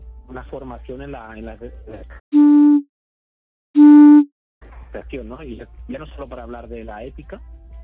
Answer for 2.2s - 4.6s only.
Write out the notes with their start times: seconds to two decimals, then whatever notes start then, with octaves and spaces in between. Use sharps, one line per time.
2.33 D4
3.75 D4